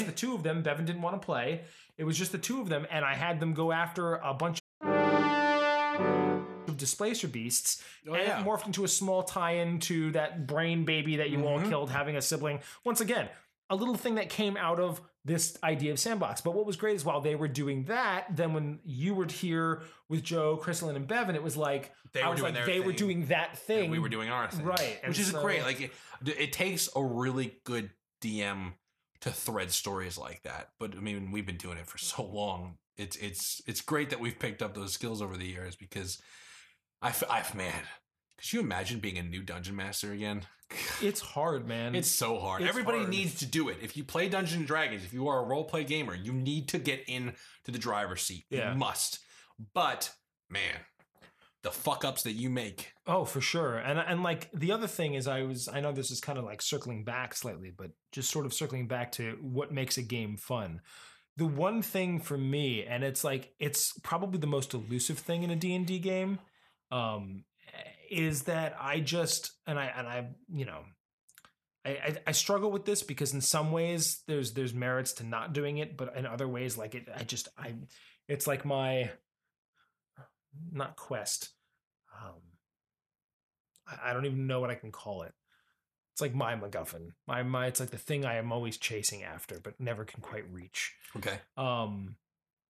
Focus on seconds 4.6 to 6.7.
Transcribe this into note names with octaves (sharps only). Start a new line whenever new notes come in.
G#2 D#3 G3 D4
G2 D3 F#3 B3 D4